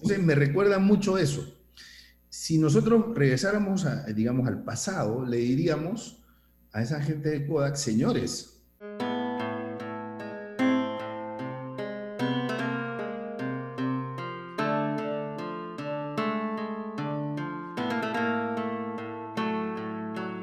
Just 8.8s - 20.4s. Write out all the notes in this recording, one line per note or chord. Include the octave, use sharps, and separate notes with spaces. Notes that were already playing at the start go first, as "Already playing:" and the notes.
Already playing: G#3
A2 B3
A2
A2
G#3
A2 C4
A2
C3
G#3
C3 B3
A3
C3 A#3
G#3
C3
C3
F3
D3 A3
D3
F3
D3
G#3 A3
G#3
D3
F3
A2 B3
A#3
A3
A2 A#3
A3
A2
F#3 A3
A2
F#3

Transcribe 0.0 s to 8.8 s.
Entonces me recuerda mucho eso. Si nosotros regresáramos, a, digamos, al pasado, le diríamos a esa gente de Kodak, señores,